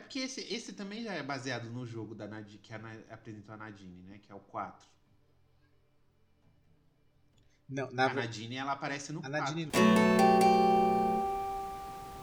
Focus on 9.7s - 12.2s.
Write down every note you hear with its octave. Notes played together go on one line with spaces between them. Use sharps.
B2 F#3 A3 E4
A4
G4
G4